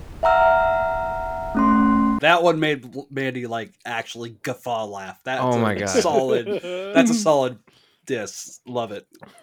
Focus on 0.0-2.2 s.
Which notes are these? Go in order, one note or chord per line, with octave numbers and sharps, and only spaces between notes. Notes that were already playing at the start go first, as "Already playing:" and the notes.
E5 F#5 A#5 E6 F6
A3 C#4 C6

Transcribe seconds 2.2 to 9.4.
That one made Mandy like actually guffaw laugh. That Oh my a God. solid. That's a solid Yes, love it.